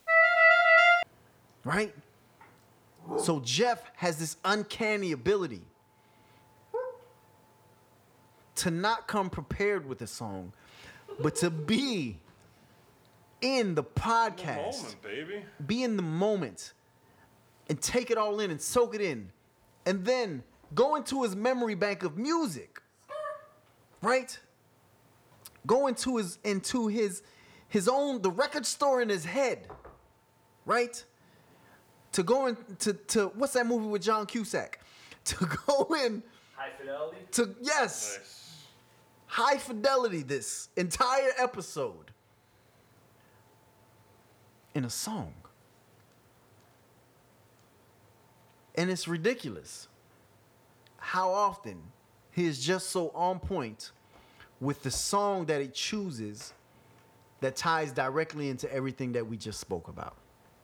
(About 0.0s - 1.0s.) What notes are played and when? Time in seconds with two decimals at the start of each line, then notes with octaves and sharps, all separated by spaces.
0.08 E5
0.22 F5
0.36 E5
0.50 F5
0.63 E5
0.77 F5